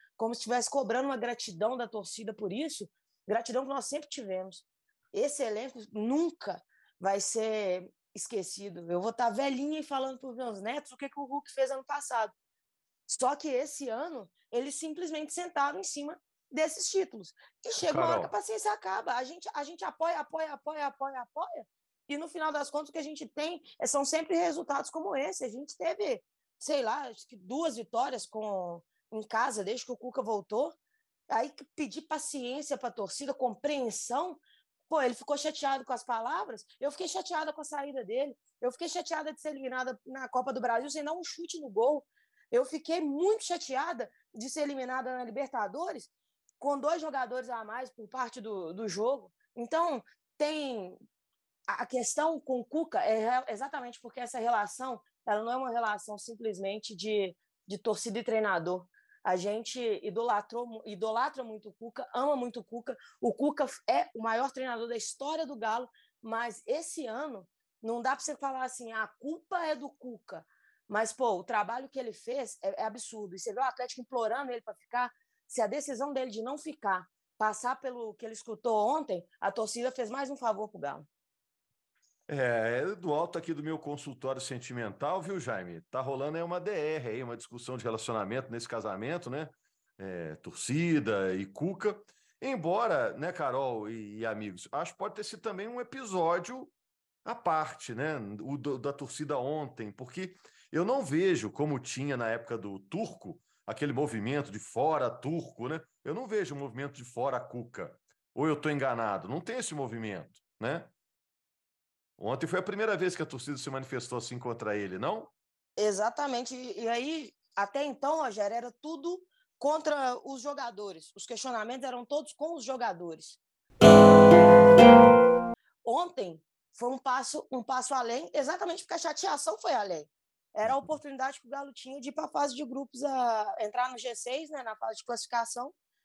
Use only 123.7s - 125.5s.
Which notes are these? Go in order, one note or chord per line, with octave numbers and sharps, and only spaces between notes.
G#2 E3 C4 D4 B4
F3
A#3 C5 G5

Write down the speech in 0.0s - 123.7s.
como se estivesse cobrando uma gratidão da torcida por isso, gratidão que nós sempre tivemos. Esse elenco nunca vai ser esquecido. Eu vou estar velhinha e falando para os meus netos o que, que o Hulk fez ano passado. Só que esse ano, eles simplesmente sentaram em cima desses títulos. E chega Carol. uma hora que a paciência acaba. A gente, a gente apoia, apoia, apoia, apoia, apoia. E no final das contas, o que a gente tem são sempre resultados como esse. A gente teve sei lá, acho que duas vitórias com em casa desde que o Cuca voltou. Aí pedir paciência para a torcida, compreensão. Pô, ele ficou chateado com as palavras. Eu fiquei chateada com a saída dele. Eu fiquei chateada de ser eliminada na Copa do Brasil sem dar um chute no gol. Eu fiquei muito chateada de ser eliminada na Libertadores com dois jogadores a mais por parte do, do jogo. Então, tem a questão com o Cuca é exatamente porque essa relação ela não é uma relação simplesmente de, de torcida e treinador. A gente idolatrou, idolatra muito o Cuca, ama muito o Cuca. O Cuca é o maior treinador da história do Galo, mas esse ano não dá para você falar assim, a culpa é do Cuca. Mas, pô, o trabalho que ele fez é, é absurdo. E você vê o Atlético implorando ele para ficar. Se a decisão dele de não ficar passar pelo que ele escutou ontem, a torcida fez mais um favor para o Galo. É, é, do alto aqui do meu consultório sentimental, viu, Jaime? Tá rolando aí uma DR aí, uma discussão de relacionamento nesse casamento, né? É, torcida e Cuca. Embora, né, Carol e, e, amigos, acho que pode ter sido também um episódio à parte, né? O do, da torcida ontem, porque eu não vejo como tinha na época do Turco, aquele movimento de fora Turco, né? Eu não vejo o movimento de fora Cuca. Ou eu estou enganado? Não tem esse movimento, né? Ontem foi a primeira vez que a torcida se manifestou assim contra ele, não? Exatamente. E aí, até então, Rogério, era tudo contra os jogadores. Os questionamentos eram todos com os jogadores.